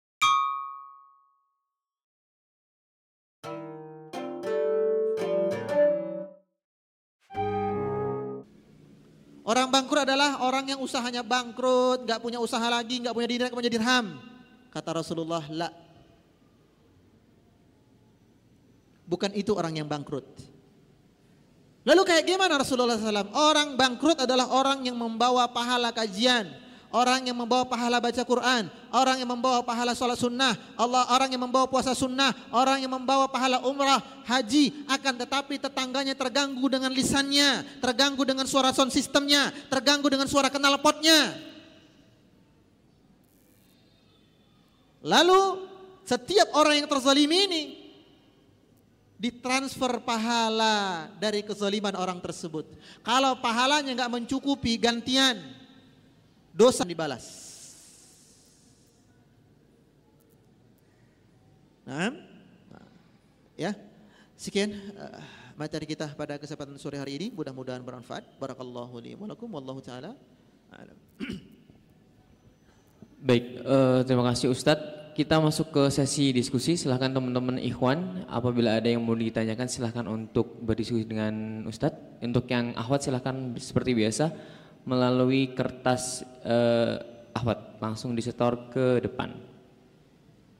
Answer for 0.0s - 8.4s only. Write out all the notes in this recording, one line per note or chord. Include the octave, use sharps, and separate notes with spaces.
C#6 D#6 D7
D#3 E4
D#2 C4 F4
G3 A3
F3 G3 F4
A2 C#3 A#3
E3 F#3 D4
G1 G3 D#4 G#4 G5
C2